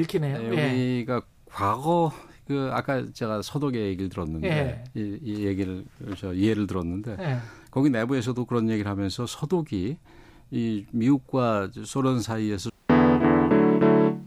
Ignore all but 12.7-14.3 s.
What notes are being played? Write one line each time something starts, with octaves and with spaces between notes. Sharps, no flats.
E2 D3 B3 E4
E2 D3 B3 E4
D3 F#3 A3 E4
D3 F#3 A3 E4